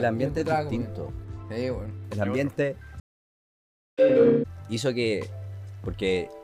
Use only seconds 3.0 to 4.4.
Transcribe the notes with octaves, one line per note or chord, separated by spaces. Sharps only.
D3 C5
C3
A#4
A#2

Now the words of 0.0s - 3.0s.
El ambiente es encontraba como- distinto. Sí, bueno. El ambiente